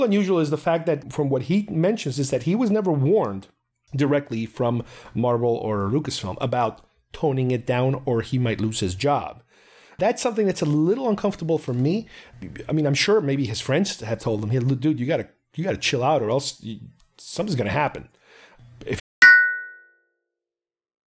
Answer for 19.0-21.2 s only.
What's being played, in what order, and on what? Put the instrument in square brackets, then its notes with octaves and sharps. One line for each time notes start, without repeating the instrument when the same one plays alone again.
[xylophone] F#6 A#6 B6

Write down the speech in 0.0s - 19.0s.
unusual is the fact that, from what he mentions, is that he was never warned directly from Marvel or Lucasfilm about toning it down or he might lose his job. That's something that's a little uncomfortable for me. I mean, I'm sure maybe his friends have told him, "Hey, dude, you gotta you gotta chill out, or else you, something's gonna happen." If